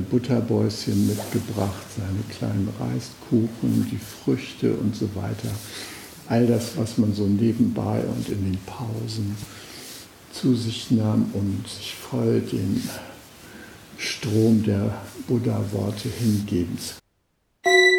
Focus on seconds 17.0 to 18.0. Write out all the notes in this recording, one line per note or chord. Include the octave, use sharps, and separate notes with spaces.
F#4 F5 B6